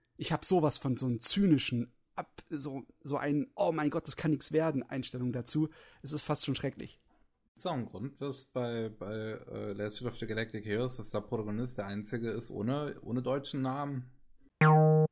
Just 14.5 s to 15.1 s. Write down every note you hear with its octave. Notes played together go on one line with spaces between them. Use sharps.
D#3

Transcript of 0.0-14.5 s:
ich hab sowas von so einem zynischen, ab, so, so ein, oh mein Gott, das kann nix werden, Einstellung dazu. Es ist fast schon schrecklich. Das ist auch ein Grund, dass bei, bei äh, Legend of the Galactic Heroes, dass der Protagonist der einzige ist ohne, ohne deutschen Namen.